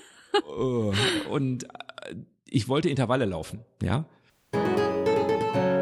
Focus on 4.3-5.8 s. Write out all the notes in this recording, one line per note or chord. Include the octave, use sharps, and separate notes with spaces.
F#2 E3 G#3 C#4 G#4
F#4
G#4
A4
G#4
A4
A4
C#3 F#3 C#4